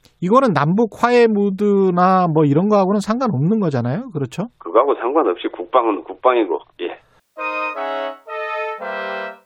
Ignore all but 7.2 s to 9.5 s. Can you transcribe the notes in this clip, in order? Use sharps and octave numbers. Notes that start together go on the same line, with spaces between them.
D#4 A#4 C5 D#5 D#6
C#4 D#4 G#4 C#5 E5 F#5
A4 D#5
G3 A#3 G4 B4 C5 E5